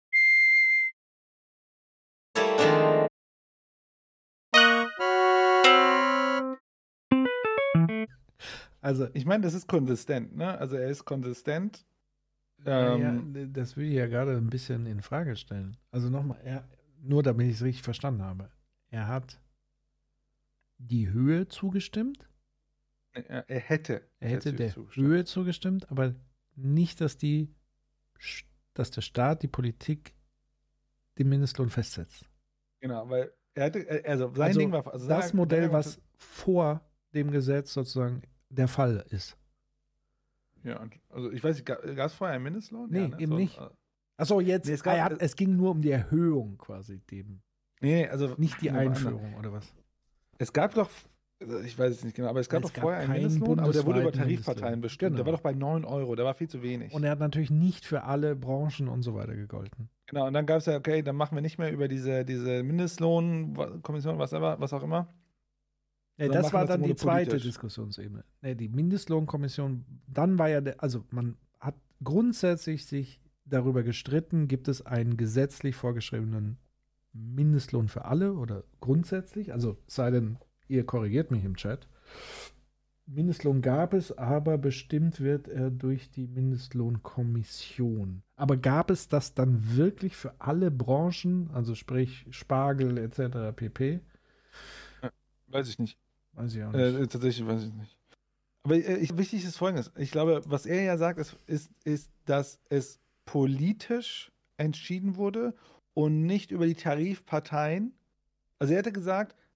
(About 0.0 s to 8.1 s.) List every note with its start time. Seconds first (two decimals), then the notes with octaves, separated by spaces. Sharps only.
0.13 C7
2.35 G3 A3 A#3 E4 A4 C#5
2.58 D#3 F3 G#3 A3 C4 D4
4.54 A#3 D#5 A#5 C#6 F#6
5.00 F#4 C#5 B5 F6
5.64 C4
7.12 C4
7.25 B4
7.45 A4
7.58 C#5
7.75 E3
7.89 A3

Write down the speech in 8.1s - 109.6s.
Also, Ich meine, das ist konsistent, ne? Also er ist konsistent. Ja, Ähm, das will ich ja gerade ein bisschen in Frage stellen. Also nochmal, nur damit ich es richtig verstanden habe. Er hat die Höhe zugestimmt. er, er hätte. Er hätte der zugestimmt. Höhe zugestimmt, aber nicht, dass die, dass der Staat, die Politik den Mindestlohn festsetzt. Genau, weil er hatte, er- also sein also Ding war. Also das Modell, was vor dem Gesetz sozusagen der Fall ist. Ja, also ich weiß nicht, gab es vorher einen Mindestlohn? Nee, ja, ne? eben So, nicht. äh, Achso, jetzt, Nee, es gab- er hat, es ging nur um die Erhöhung quasi dem. Nee, also Nicht die Einführung oder was? Es gab doch, also ich weiß es nicht genau, aber es gab Es doch gab vorher einen keinen Mindestlohn, aber der wurde über Tarifparteien bestimmt. Genau. Der war doch bei 9 Euro, der war viel zu wenig. Und er hat natürlich nicht für alle Branchen und so weiter gegolten. genau, und dann gab es ja, okay, dann machen wir nicht mehr über diese, diese Mindestlohnkommission, was, aber- was auch immer. Ja, So das war dann die zweite. Diskussionsebene. Nee, die Mindestlohnkommission, dann war ja, der, also man hat grundsätzlich sich darüber gestritten, gibt es einen gesetzlich vorgeschriebenen Mindestlohn für alle oder grundsätzlich, also es sei denn, ihr korrigiert mich im Chat. Mindestlohn gab es, aber bestimmt wird er durch die Mindestlohnkommission. Aber gab es das dann wirklich für alle Branchen, also sprich Spargel etc. pp? Weiß ich nicht. Weiß ich auch nicht. Äh, tatsächlich weiß ich nicht. Aber äh, ich, wichtig ist folgendes. Ich glaube, was er ja sagt, ist, ist, ist, dass es politisch entschieden wurde und nicht über die Tarifparteien. Also er hätte gesagt,